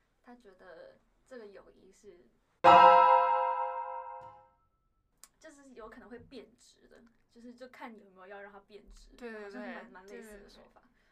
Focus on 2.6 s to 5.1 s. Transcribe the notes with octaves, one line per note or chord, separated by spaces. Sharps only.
C5 F5 G#5 A#5 B5 E6